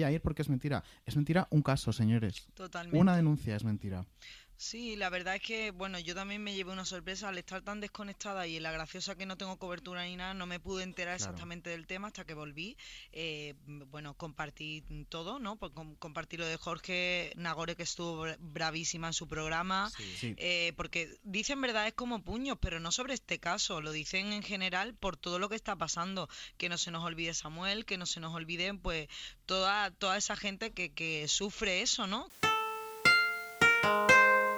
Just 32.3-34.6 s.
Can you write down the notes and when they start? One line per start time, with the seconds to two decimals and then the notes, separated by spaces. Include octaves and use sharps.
32.43 A4
33.05 F5
33.61 A#4
33.83 G#3
34.09 C5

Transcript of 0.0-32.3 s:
a ir porque es mentira. Es mentira un caso, señores. Totalmente. Una denuncia es mentira. Sí, la verdad es que, bueno, yo también me llevé una sorpresa al estar tan desconectada y en la graciosa que no tengo cobertura ni nada, no me pude enterar Claro. exactamente del tema hasta que volví. Eh, bueno, compartí todo, ¿no? Pues com- compartí lo de Jorge Nagore, que estuvo bra- bravísima en su programa. Sí. Eh, porque dicen verdades como puños, pero no sobre este caso, lo dicen en general por todo lo que está pasando. Que no se nos olvide Samuel, que no se nos olvide, pues, toda, toda esa gente que, que sufre eso, ¿no?